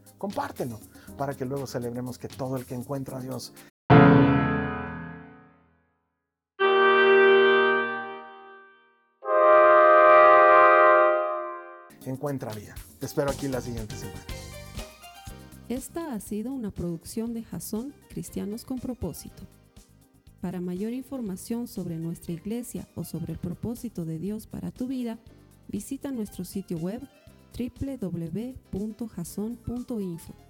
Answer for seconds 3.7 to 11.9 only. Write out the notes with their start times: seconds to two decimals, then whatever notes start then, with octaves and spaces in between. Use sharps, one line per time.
3.90 E2 C#3 G#3 A4 F5
6.60 A#2 D#4 G4
9.25 F4 G4 G#4 C5 D#5